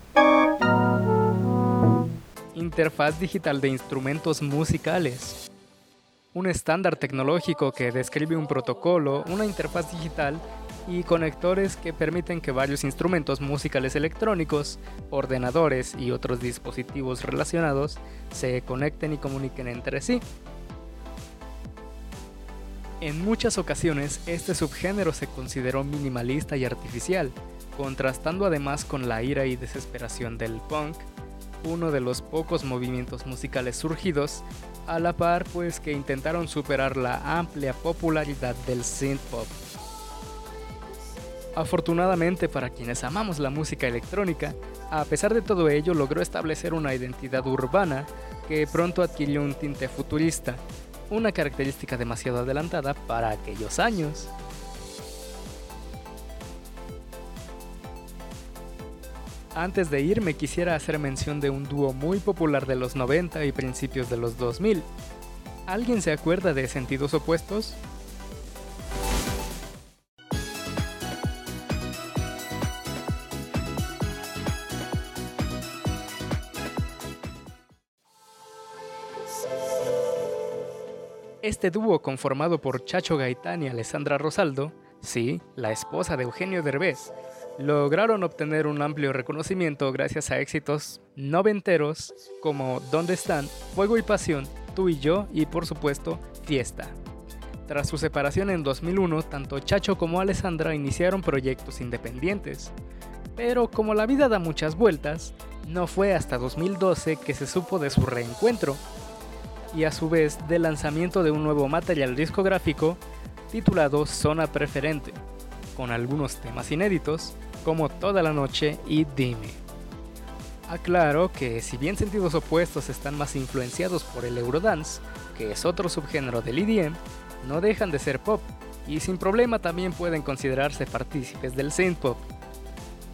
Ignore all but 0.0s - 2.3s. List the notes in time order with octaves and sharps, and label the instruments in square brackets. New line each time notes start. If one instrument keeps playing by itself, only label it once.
[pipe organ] C4 C#6 D6 [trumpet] D#4 [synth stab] D5 G#5 G#6
[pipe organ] A2 F#3 [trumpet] B3 [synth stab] D#5 A#5 F6
[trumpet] A4
B3
[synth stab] A#2 E3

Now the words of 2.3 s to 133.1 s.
Interfaz Digital de Instrumentos Musicales. Un estándar tecnológico que describe un protocolo, una interfaz digital y conectores que permiten que varios instrumentos musicales electrónicos, ordenadores y otros dispositivos relacionados se conecten y comuniquen entre sí. En muchas ocasiones este subgénero se consideró minimalista y artificial, contrastando además con la ira y desesperación del punk, uno de los pocos movimientos musicales surgidos, a la par pues que intentaron superar la amplia popularidad del synthpop. Afortunadamente para quienes amamos la música electrónica, a pesar de todo ello logró establecer una identidad urbana que pronto adquirió un tinte futurista, una característica demasiado adelantada para aquellos años. Antes de irme quisiera hacer mención de un dúo muy popular de los 90 y principios de los 2000. ¿Alguien se acuerda de Sentidos Opuestos? Este dúo conformado por Chacho Gaitán y Alessandra Rosaldo, sí, la esposa de Eugenio Derbez, lograron obtener un amplio reconocimiento gracias a éxitos noventeros como ¿Dónde están? Fuego y Pasión, Tú y yo y por supuesto Fiesta. Tras su separación en 2001, tanto Chacho como Alessandra iniciaron proyectos independientes. Pero como la vida da muchas vueltas, no fue hasta 2012 que se supo de su reencuentro, y a su vez del lanzamiento de un nuevo material discográfico titulado Zona Preferente, con algunos temas inéditos como Toda la Noche y Dime. Aclaro que si bien sentidos opuestos están más influenciados por el Eurodance, que es otro subgénero del EDM, no dejan de ser pop, y sin problema también pueden considerarse partícipes del synthpop.